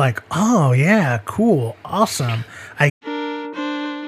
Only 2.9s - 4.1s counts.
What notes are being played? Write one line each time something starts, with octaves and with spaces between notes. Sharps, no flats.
D4 A#4
D4 C5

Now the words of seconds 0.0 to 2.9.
like, oh yeah, cool, awesome. I